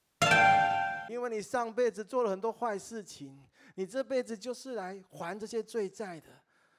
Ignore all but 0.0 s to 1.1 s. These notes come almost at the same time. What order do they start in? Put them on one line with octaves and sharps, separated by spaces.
F5 A5 G5